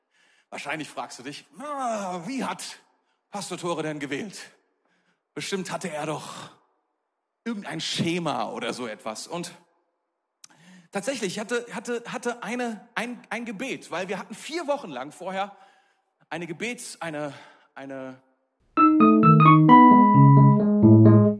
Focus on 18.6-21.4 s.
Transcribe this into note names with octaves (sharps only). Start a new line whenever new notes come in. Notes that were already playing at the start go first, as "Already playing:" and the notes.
D#4 E6
A3 D#6
D#3 E6
D#6
D#4 C#6
B3 B5
G#3
C#3
G#3
G#3
A2
G#3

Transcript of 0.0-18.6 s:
wahrscheinlich fragst du dich, wie hat Pastor Tore denn gewählt? Bestimmt hatte er doch irgendein Schema oder so etwas. Und Tatsächlich, ich hatte, hatte, hatte eine, ein, ein Gebet, weil wir hatten vier Wochen lang vorher eine Gebets, eine, eine